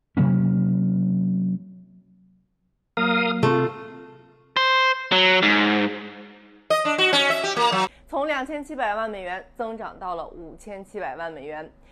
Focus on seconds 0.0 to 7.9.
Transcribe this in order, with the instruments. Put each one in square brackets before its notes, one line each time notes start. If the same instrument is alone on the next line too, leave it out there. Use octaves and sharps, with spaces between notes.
[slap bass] C3 F#3 A#3 C#4
[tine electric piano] F#3 A#3 [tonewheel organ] A#4 F5 D#6
[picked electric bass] C3 C4 [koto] A3 [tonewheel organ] F4
[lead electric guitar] C5
F#3
G#2
[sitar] D#5
D4
F#4
C#4
E5
G4
A#3
F#3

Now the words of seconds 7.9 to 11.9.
从两千七百万美元增长到了五千七百万美元。